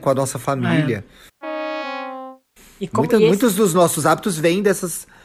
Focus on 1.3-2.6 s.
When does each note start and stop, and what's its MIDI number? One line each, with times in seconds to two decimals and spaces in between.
1.43 2.18 61
1.43 1.81 63
1.84 2.33 60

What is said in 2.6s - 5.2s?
É. Muita, esse... Muitos dos nossos hábitos vêm dessas.